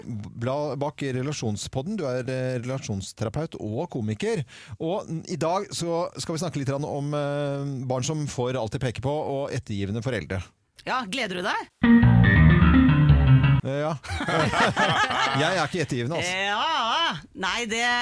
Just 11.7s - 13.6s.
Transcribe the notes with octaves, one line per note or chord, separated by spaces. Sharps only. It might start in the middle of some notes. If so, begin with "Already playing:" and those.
A#3
A#1
G2
D#2
F3
D2
C4
D3
C#2
C3
C#3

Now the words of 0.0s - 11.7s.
Eh, bla- bak Relasjonspodden. Du er eh, relasjonsterapeut og komiker. Og i dag så skal vi snakke litt om barn som får alt de peker på, og ettergivende foreldre. Ja, gleder du deg?